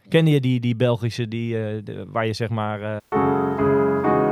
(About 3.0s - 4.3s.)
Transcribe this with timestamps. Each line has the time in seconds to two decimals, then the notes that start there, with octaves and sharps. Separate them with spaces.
3.12 F#2 C#3 G#3 F#4 A4
3.58 F#2 C#3 G#3 E4 G#4
4.04 E2 C#3 G#3 D#4 F#4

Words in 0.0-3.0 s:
Kende je die, die Belgische die, eh, de- waar je zeg maar